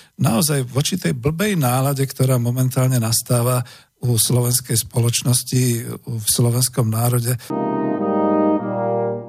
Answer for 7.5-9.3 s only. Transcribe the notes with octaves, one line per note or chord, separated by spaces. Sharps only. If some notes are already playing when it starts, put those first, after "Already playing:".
Already playing: C#2 C3 F3 A#3 D#4
G#2 G3 A#3 D#4
A#2 G3 A#3